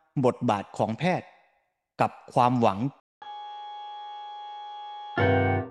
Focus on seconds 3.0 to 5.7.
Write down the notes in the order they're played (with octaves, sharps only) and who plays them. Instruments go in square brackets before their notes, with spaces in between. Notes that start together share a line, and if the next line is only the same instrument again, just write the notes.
[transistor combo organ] G#5
[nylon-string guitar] G2 C3 D#3 [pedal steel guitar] F4 F#5 G5